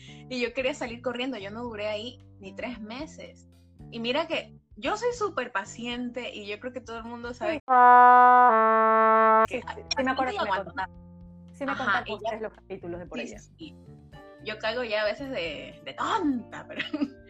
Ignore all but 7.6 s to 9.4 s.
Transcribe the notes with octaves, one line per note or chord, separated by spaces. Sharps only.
B3
A3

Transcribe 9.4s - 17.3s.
que... Sí, me acuerdo que Sí me contaste los capítulos de por ella. Yo caigo ya a veces de, de tonta, pero